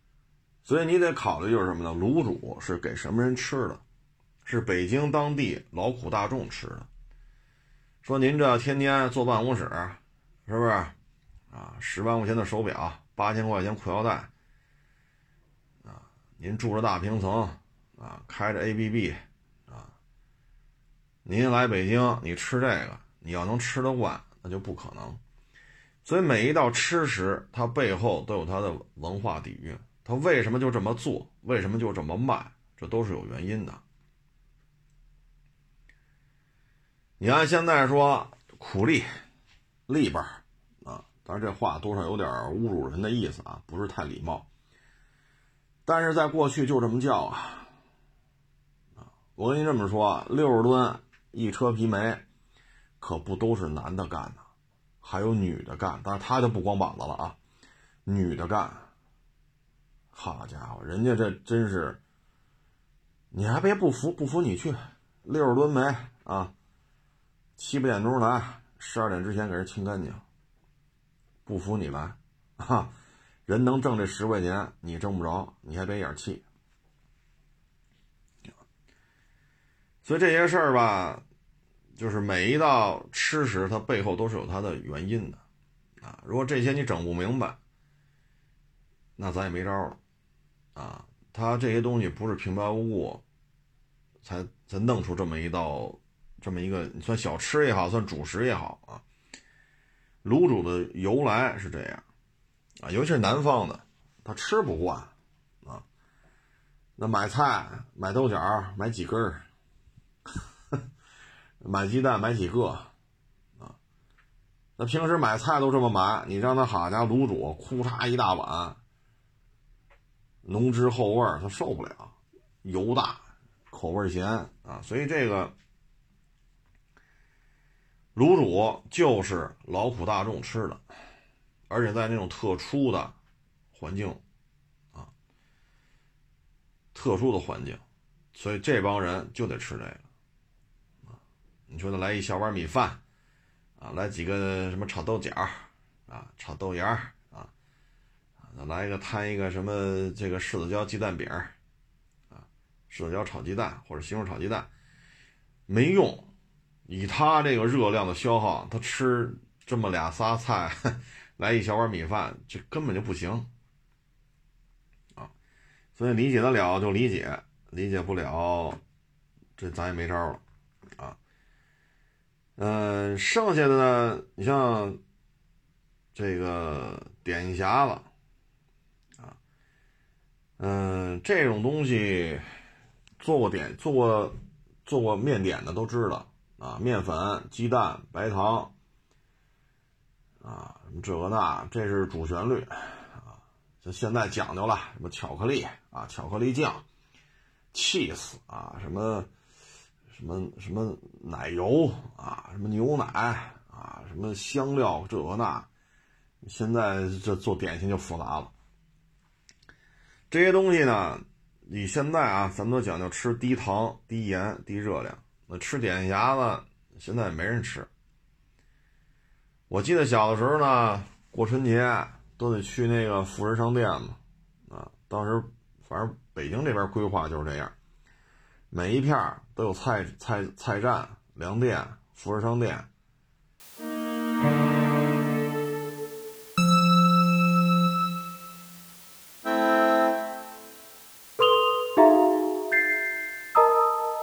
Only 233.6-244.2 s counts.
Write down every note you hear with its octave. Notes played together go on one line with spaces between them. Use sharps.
A#3 D#4
D3
A4
F3 E6
A3 C4 E4 E5 G5
A4 B4 C6 D#6 F7 G7
D#4 F#4 G#4 E5 F5 A#5
G6 A6 C7
A#4 D#5 A5 A#5 D#6 E6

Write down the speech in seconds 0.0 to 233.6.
所以你得考虑就是什么呢？卤煮是给什么人吃的？是北京当地劳苦大众吃的。说您这天天坐办公室，是不是？啊，十万块钱的手表，八千块钱裤腰带，啊，您住着大平层，啊，开着 ABB，啊，您来北京，你吃这个，你要能吃得惯，那就不可能。所以每一道吃食，它背后都有它的文化底蕴，它为什么就这么做，为什么就这么卖，这都是有原因的。你按现在说苦力，力吧，啊，当然这话多少有点侮辱人的意思啊，不是太礼貌。但是在过去就这么叫啊，啊，我跟你这么说，六十吨一车皮煤，可不都是男的干的，还有女的干，但是他就不光膀子了啊，女的干。好家伙，人家这真是，你还别不服，不服你去，六十吨煤啊。七八点钟来，十二点之前给人清干净。不服你来，哈，人能挣这十块钱，你挣不着，你还别眼气。所以这些事儿吧，就是每一道吃食，它背后都是有它的原因的，啊，如果这些你整不明白，那咱也没招了，啊，他这些东西不是平白无故才才弄出这么一道。这么一个，你算小吃也好，算主食也好啊。卤煮的由来是这样啊，尤其是南方的，他吃不惯啊。那买菜买豆角买几根儿，买鸡蛋买几个啊。那平时买菜都这么买，你让他好家卤煮，哭嚓一大碗，浓汁厚味他受不了，油大，口味咸啊，所以这个。卤煮就是劳苦大众吃的，而且在那种特殊的环境，啊，特殊的环境，所以这帮人就得吃这个，你说他来一小碗米饭，啊，来几个什么炒豆角，啊，炒豆芽，啊，啊，来一个摊一个什么这个柿子椒鸡蛋饼，啊，柿子椒炒鸡蛋或者西红柿炒鸡蛋，没用。以他这个热量的消耗，他吃这么俩仨菜，来一小碗米饭，这根本就不行啊！所以理解得了就理解，理解不了，这咱也没招了。嗯，剩下的呢，你像这个点心匣子啊，嗯，这种东西做过点做过做过面点的都知道。啊，面粉、鸡蛋、白糖，啊，什么这个那，这是主旋律，啊，就现在讲究了，什么巧克力啊，巧克力酱，cheese 啊，什么 什么什么奶油啊，什么牛奶啊，什么香料这个那，现在这做点心就复杂了。这些东西呢，你现在啊，咱们都讲究吃低糖、低盐、低热量。那吃点心匣子，现在没人吃。我记得小的时候呢，过春节都得去那个富士商店嘛，啊，当时反正北京这边规划就是这样，每一片都有菜菜菜站、粮店、服饰商店，